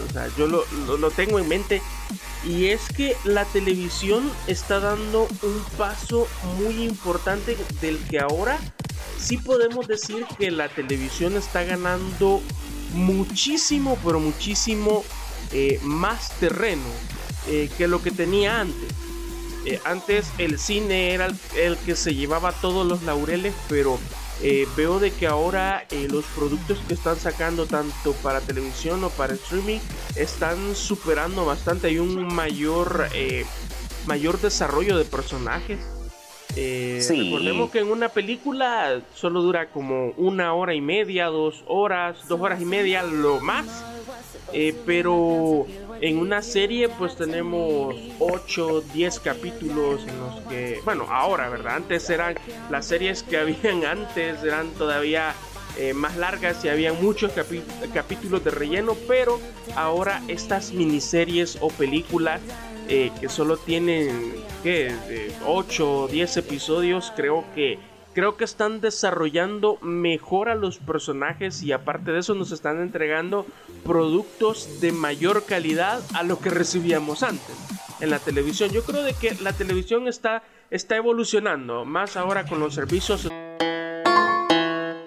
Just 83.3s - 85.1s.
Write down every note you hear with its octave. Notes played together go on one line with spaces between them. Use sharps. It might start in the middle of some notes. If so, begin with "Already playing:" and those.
Already playing: E3
E3
F4 C#6
C6
C#6
E3